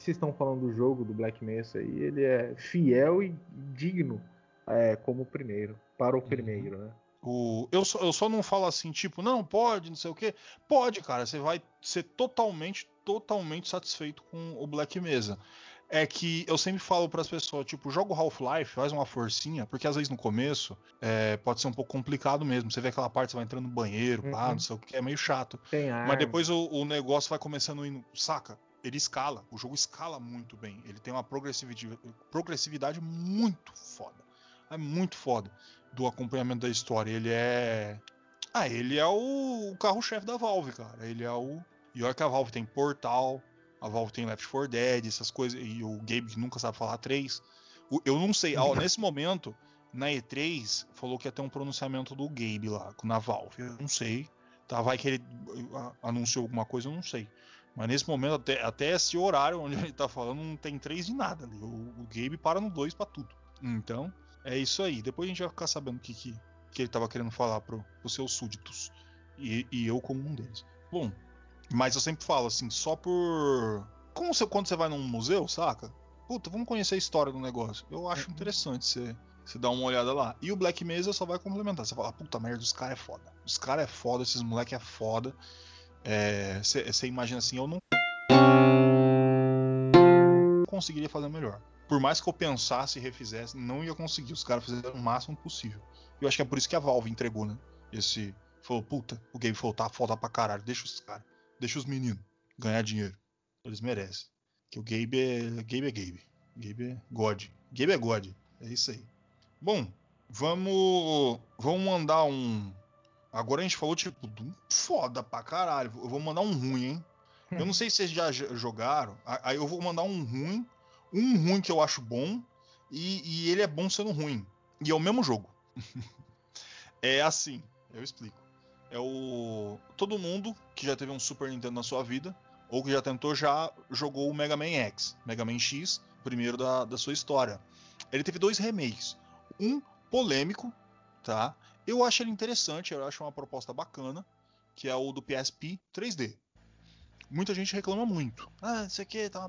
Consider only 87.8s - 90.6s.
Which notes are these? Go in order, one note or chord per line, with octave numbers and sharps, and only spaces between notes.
F5
C3 C#4 C#6
F3 F4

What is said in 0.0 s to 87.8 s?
vocês estão falando do jogo do Black Mesa aí, ele é fiel e digno é, como o primeiro, para o uhum. primeiro, né? O, eu, só, eu só não falo assim, tipo, não, pode, não sei o que. Pode, cara, você vai ser totalmente, totalmente satisfeito com o Black Mesa é que eu sempre falo para as pessoas, tipo, joga o Half-Life, faz uma forcinha, porque às vezes no começo é, pode ser um pouco complicado mesmo. Você vê aquela parte, você vai entrando no banheiro, uhum. pá, não sei o que, é meio chato. Mas depois o, o, negócio vai começando indo, saca? Ele escala, o jogo escala muito bem. Ele tem uma progressividade, progressividade muito foda. É muito foda do acompanhamento da história. Ele é. Ah, ele é o, o carro-chefe da Valve, cara. Ele é o. E olha que a Valve tem portal, a Valve tem Left 4 Dead, essas coisas, e o Gabe nunca sabe falar 3. Eu não sei, ó, nesse momento, na E3, falou que ia ter um pronunciamento do Gabe lá, na Valve. Eu não sei. Tá, vai que ele anunciou alguma coisa, eu não sei. Mas nesse momento, até, até esse horário onde ele tá falando, não tem 3 de nada ali. O, o Gabe para no 2 para tudo. Então, é isso aí. Depois a gente vai ficar sabendo o que, que, que ele tava querendo falar pro, pros seus súditos. E, e eu como um deles. Bom, mas eu sempre falo assim, só por. Como você, quando você vai num museu, saca? Puta, vamos conhecer a história do negócio. Eu acho uhum. interessante você, você dar uma olhada lá. E o Black Mesa só vai complementar. Você fala, puta merda, os caras é foda. Os caras é foda, esses moleque é foda. Você é, imagina assim, eu não